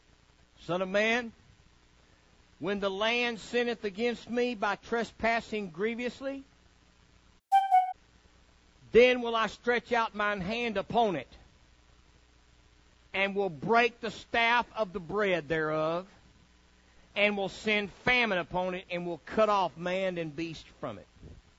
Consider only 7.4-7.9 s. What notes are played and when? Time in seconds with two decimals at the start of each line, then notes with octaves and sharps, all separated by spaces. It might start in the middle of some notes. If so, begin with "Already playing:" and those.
7.52 G5
7.72 F#5